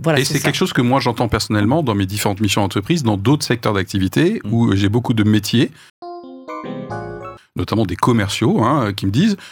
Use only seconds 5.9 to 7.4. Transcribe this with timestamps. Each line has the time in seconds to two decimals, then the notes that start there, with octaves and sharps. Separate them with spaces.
6.02 F4
6.24 C4
6.48 D#4 B4 C6 D6 C#7
6.64 C3 E3 G3 G#3 B3 C4
6.89 A1 F4 G#4 C#5 D5 F#5
7.21 C#5 C#6 E6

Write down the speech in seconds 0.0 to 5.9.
Voilà, et c'est quelque chose que moi j'entends personnellement dans mes différentes missions d'entreprise, dans d'autres secteurs d'activité mm. où j'ai beaucoup de métiers